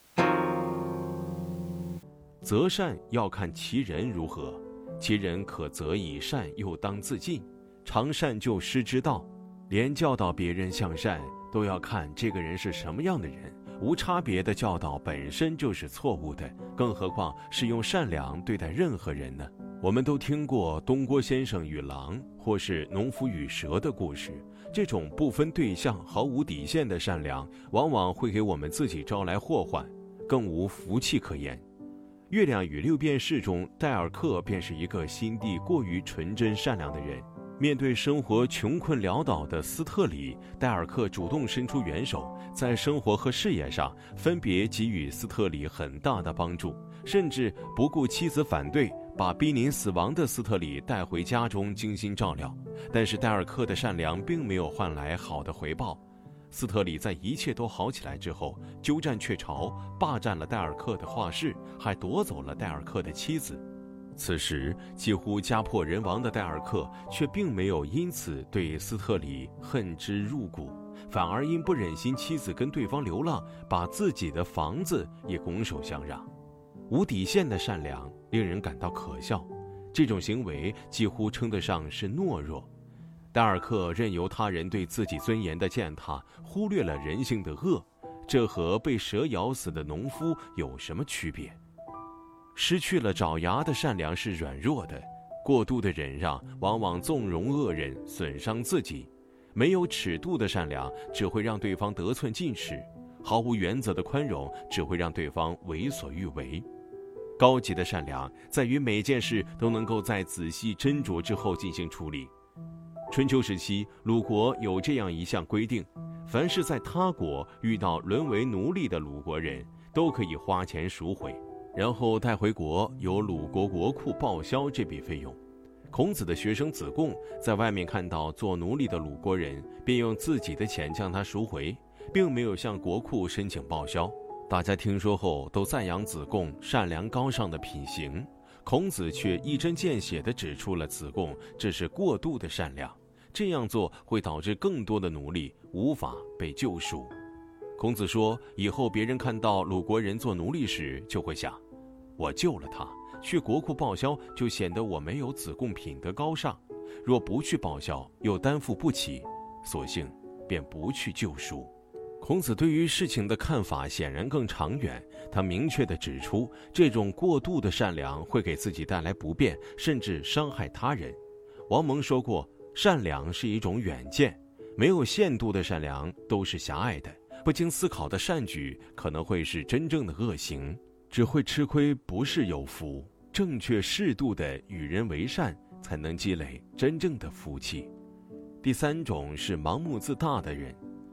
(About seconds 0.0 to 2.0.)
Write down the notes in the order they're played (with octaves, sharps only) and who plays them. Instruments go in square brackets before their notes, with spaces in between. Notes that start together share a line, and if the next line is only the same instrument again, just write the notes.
[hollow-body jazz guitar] F2 D#3 F3 F#3